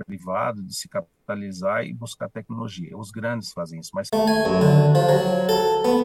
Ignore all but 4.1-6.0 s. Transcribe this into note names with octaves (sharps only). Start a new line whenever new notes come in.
A3
G#5
F#2
D3
F3
F#3
A4
B3